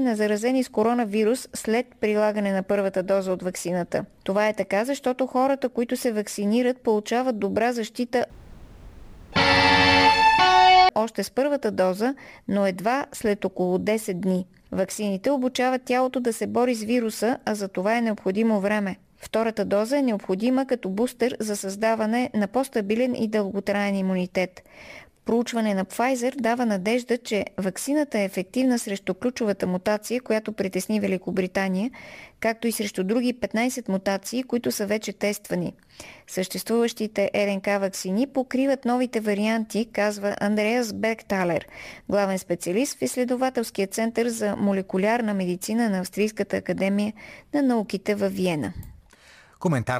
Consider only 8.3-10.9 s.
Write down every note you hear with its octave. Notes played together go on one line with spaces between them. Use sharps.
C#4 A#4 A5
F#4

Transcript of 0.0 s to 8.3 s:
на заразени с коронавирус след прилагане на първата доза от ваксината. Това е така, защото хората, които се вакцинират, получават добра защита